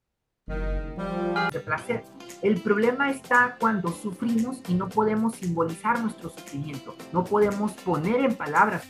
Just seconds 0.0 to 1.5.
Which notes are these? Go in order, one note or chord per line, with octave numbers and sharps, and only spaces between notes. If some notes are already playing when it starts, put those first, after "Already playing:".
F#1 D#3
F3 G3
G4 G#4 G#5 F6